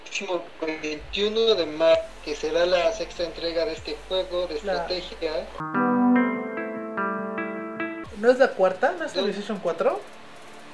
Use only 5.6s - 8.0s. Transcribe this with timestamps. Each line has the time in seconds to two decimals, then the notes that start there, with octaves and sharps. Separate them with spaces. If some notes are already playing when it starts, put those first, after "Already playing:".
Already playing: D#3
5.74 G3 B3
6.16 A3 C4
6.57 E4
6.97 G3
7.38 E4
7.80 E4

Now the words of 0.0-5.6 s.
próximo 21 de marzo, que será la sexta entrega de este juego de estrategia.